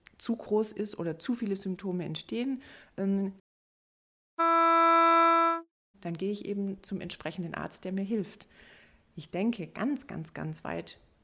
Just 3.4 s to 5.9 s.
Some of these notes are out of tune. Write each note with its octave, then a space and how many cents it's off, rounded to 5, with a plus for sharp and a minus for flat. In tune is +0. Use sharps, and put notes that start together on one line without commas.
E4 +15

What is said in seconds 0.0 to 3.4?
zu groß ist oder zu viele Symptome entstehen, ähm,